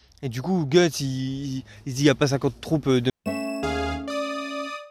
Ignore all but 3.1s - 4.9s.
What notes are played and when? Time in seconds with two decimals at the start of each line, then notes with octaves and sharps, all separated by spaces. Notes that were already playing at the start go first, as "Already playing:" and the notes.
3.26 A3 C#4 E5 E7
3.63 D#2 G#4 F5
4.08 D5 D#6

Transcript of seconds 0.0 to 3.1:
Et du coup, Guts, il, il se dit il n'y a pas 50 troupes de